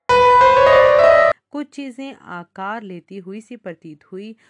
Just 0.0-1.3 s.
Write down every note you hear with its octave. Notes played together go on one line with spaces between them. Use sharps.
B4
C5
C#5
D#5
D5
E5
D#5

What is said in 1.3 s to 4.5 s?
कुछ चीज़ें आकार लेती हुई सी प्रतीत हुई